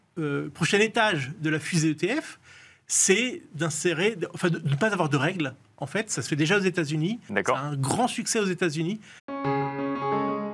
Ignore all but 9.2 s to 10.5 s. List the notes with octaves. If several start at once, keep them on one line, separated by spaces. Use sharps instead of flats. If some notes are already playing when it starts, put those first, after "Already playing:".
C#4
C#3 G#4
C#3
C#4
C#4
G#4
G#3 A4
G#3